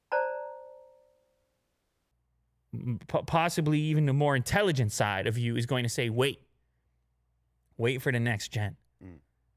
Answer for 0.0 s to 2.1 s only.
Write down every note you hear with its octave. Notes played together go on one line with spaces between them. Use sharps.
C5 D5 A5 A#5